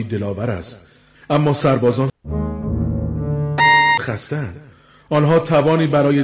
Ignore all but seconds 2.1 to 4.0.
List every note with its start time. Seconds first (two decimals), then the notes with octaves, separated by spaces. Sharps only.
2.25 D#2 G#3
2.62 A1 D#2
3.15 D3
3.58 A#5 C7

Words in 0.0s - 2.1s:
دلاور است. اما سربازان